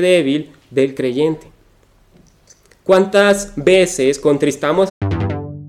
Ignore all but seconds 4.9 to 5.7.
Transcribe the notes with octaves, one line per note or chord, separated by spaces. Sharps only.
G2
E2
G2
D3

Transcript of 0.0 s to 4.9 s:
débil del creyente. ¿Cuántas veces contristamos